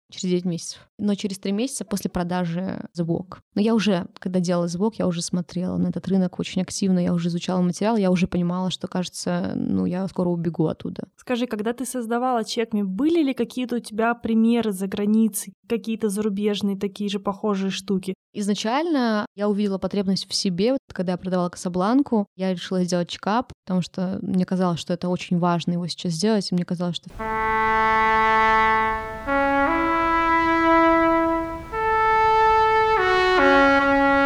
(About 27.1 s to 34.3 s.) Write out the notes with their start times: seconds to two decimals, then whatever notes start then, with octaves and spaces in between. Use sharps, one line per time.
27.21 A3
29.27 C#4
29.68 E4
31.74 A4
32.98 F#4
33.39 C#4
33.80 C#4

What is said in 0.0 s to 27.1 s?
Через 9 месяцев. Но через 3 месяца после продажи Walk. Но я уже, когда делала Walk, я уже смотрела на этот рынок очень активно, я уже изучала материал, я уже понимала, что, кажется, ну, я скоро убегу оттуда. Скажи, когда ты создавала чекми, были ли какие-то у тебя примеры за границей, какие-то зарубежные такие же похожие штуки? Изначально я увидела потребность в себе, вот когда я продавала Касабланку, я решила сделать чекап, потому что мне казалось, что это очень важно его сейчас сделать, и мне казалось, что